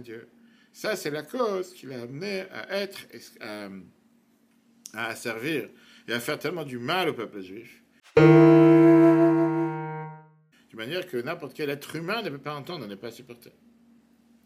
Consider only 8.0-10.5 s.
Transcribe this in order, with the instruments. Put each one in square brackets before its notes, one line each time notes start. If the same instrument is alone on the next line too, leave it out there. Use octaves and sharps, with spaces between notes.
[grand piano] D#3 [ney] E4